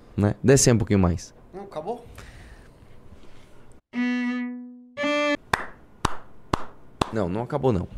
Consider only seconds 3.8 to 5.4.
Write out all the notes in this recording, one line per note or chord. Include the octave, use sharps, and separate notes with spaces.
B3
D4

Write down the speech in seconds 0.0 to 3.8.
né? Descer um pouquinho mais. Não, acabou?